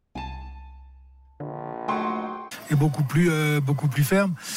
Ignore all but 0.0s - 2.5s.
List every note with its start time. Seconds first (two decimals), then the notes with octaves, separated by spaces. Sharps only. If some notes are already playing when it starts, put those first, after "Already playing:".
0.15 C2 G#5 A5
1.40 A#1 D3
1.88 F#3 A3 D#4 G5 C6 C#6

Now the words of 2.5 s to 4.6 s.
et beaucoup plus euh, beaucoup plus ferme.